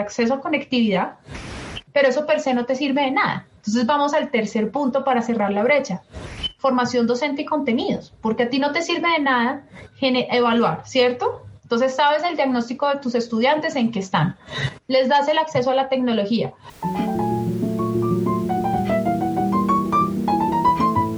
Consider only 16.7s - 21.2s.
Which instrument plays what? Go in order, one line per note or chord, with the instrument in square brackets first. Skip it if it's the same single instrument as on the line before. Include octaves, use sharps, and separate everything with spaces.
[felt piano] F#3 [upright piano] A5
[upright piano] G#5
[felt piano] A3
[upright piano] G5
[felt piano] A#2 [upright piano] G#5
[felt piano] A#2
F#3
A3
[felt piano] A#2 [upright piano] C#6
[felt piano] A#2
[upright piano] D6
[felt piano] F#3
[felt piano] A3 [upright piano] C6
[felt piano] A#2
[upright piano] F#5
[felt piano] A#2
[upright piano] G5
[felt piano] G3 [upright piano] F#5
[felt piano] A#3 [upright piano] E5
[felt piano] E3 [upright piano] F5
[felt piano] E3 [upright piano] F#5
[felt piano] G3 [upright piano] F#5
[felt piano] A#3 [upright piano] C6
[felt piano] E3 [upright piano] C#6
[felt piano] E3
[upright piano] D6
[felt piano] G3
A#3
[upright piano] G#5
[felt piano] E3
[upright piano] A5
[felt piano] E3 [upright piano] A#5
[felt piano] E3 [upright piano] B5
[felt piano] A3 [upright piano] C6
[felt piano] A2 [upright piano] B5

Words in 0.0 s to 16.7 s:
acceso a conectividad, pero eso per se no te sirve de nada. Entonces, vamos al tercer punto para cerrar la brecha. Formación docente y contenidos, porque a ti no te sirve de nada evaluar, ¿cierto? Entonces sabes el diagnóstico de tus estudiantes en qué están. Les das el acceso a la tecnología,